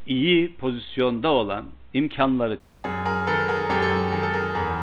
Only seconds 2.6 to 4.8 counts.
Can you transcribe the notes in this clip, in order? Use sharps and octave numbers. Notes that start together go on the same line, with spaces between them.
F#2 G#4
G#4 A#4
D#3 A4 B4
G#4 A#4
A#4
F#2 G4 A4
A4
G#4
D#3 G#4
A4
G#4 A#4
E2 G#4 A#4